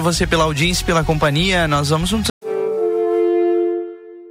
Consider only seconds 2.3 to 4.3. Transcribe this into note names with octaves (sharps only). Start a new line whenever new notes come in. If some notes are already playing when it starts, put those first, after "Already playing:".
D#2 C#3 G3 A4
F4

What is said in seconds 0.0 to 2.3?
você pela audiência, pela companhia. Nós vamos juntos